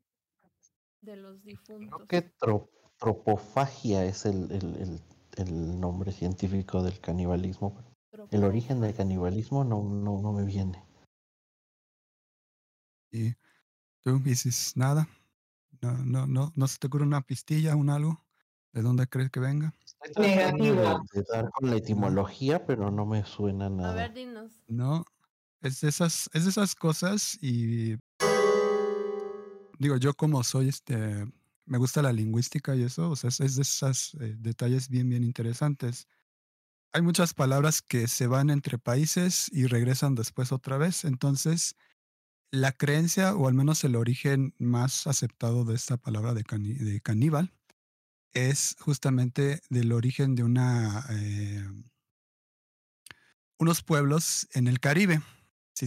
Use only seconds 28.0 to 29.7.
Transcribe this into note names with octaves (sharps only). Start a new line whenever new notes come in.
G3 G#3 G4 B4 C#5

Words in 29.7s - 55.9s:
digo, yo como soy este me gusta la lingüística y eso, o sea, es, de esos eh, detalles bien, bien interesantes. Hay muchas palabras que se van entre países y regresan después otra vez, entonces la creencia, o al menos el origen más aceptado de esta palabra de, de caníbal, es justamente del origen de una, eh, unos pueblos en el Caribe. Si